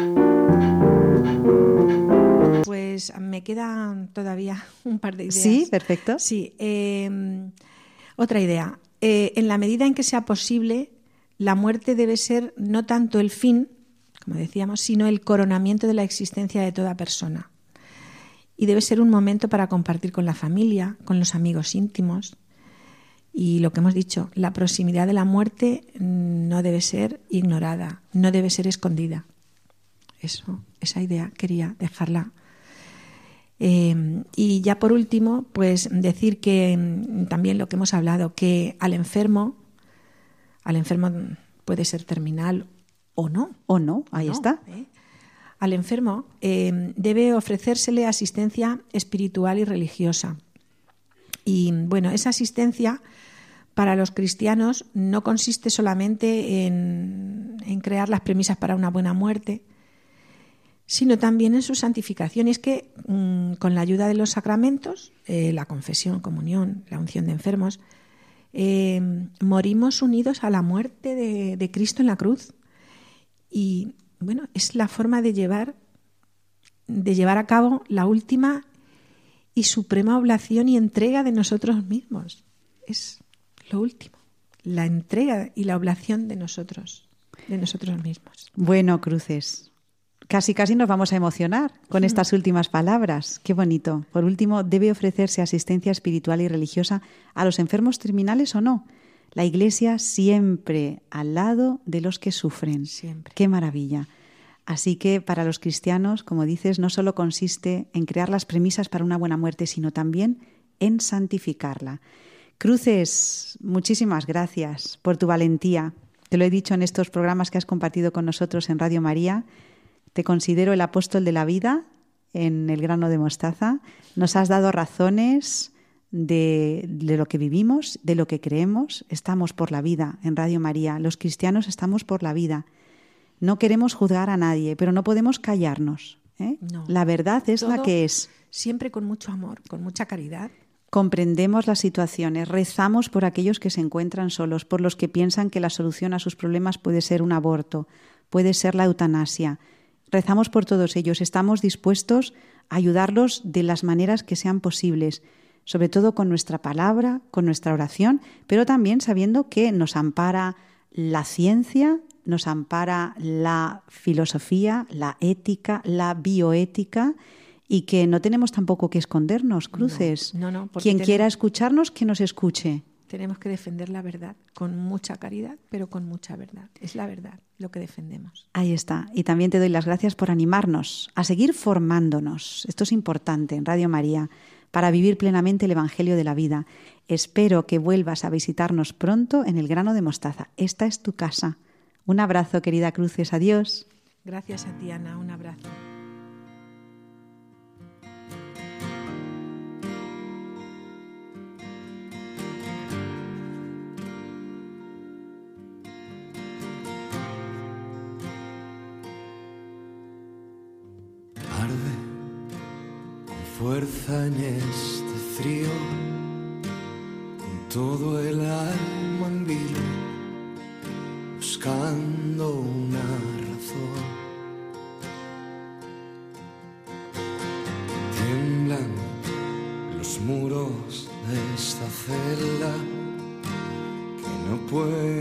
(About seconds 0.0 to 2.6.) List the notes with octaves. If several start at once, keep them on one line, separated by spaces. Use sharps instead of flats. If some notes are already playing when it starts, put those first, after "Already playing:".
Already playing: F3
A#3 D4 F#4
F2
D3 G3 A#3
B2
F#3 A#3
F3
G#3 C4 E4 G4
D#3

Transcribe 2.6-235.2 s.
Pues me quedan todavía un par de ideas. Sí, perfecto. Sí, em, otra idea. Eh, en la medida en que sea posible, la muerte debe ser no tanto el fin, como decíamos, sino el coronamiento de la existencia de toda persona y debe ser un momento para compartir con la familia, con los amigos íntimos. Y lo que hemos dicho, la proximidad de la muerte no debe ser ignorada, no debe ser escondida. Eso, esa idea quería dejarla. Eh, y ya por último, pues decir que mm, también lo que hemos hablado, que al enfermo, al enfermo puede ser terminal o no. O no, ahí está. ¿eh? Al enfermo eh, debe ofrecérsele asistencia espiritual y religiosa. Y bueno, esa asistencia para los cristianos no consiste solamente en, crear las premisas para una buena muerte, sino también en su santificación. Y es que mm, con la ayuda de los sacramentos, eh, la confesión, comunión, la unción de enfermos, eh, morimos unidos a la muerte de, de Cristo en la cruz. Y bueno, es la forma de llevar, de llevar a cabo la última y suprema oblación y entrega de nosotros mismos. Es lo último, la entrega y la oblación de nosotros, de nosotros mismos. Bueno, Cruces, casi casi nos vamos a emocionar con estas últimas palabras. Qué bonito. Por último, ¿debe ofrecerse asistencia espiritual y religiosa a los enfermos terminales o no? La Iglesia siempre al lado de los que sufren. Siempre. Qué maravilla. Así que para los cristianos, como dices, no solo consiste en crear las premisas para una buena muerte, sino también en santificarla. Cruces, muchísimas gracias por tu valentía. Te lo he dicho en estos programas que has compartido con nosotros en Radio María. Te considero el apóstol de la vida en el grano de mostaza. Nos has dado razones de, lo que vivimos, de lo que creemos. Estamos por la vida en Radio María. Los cristianos estamos por la vida. No queremos juzgar a nadie, pero no podemos callarnos. ¿eh? La verdad es la que es. Siempre con mucho amor, con mucha caridad. Comprendemos las situaciones, rezamos por aquellos que se encuentran solos, por los que piensan que la solución a sus problemas puede ser un aborto, puede ser la eutanasia. Rezamos por todos ellos, estamos dispuestos a ayudarlos de las maneras que sean posibles sobre todo con nuestra palabra, con nuestra oración, pero también sabiendo que nos ampara la ciencia, nos ampara la filosofía, la ética, la bioética y que no tenemos tampoco que escondernos, cruces. No, no, Quien quiera escucharnos, que nos escuche. Tenemos que defender la verdad con mucha caridad, pero con mucha verdad. Es la verdad lo que defendemos. Ahí está. Y también te doy las gracias por animarnos a seguir formándonos. Esto es importante en Radio María para vivir plenamente el Evangelio de la vida. Espero que vuelvas a visitarnos pronto en el grano de mostaza. Esta es tu casa. Un abrazo, querida Cruces. Adiós. Gracias a ti, Ana. Un abrazo. En este frío, con todo el alma en vilo, buscando una